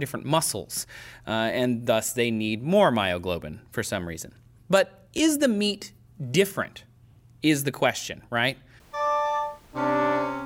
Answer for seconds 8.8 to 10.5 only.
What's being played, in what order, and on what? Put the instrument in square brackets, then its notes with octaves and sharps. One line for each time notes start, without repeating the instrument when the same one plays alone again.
[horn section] D5 [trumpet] A5
[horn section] C3 C#4 [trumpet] D4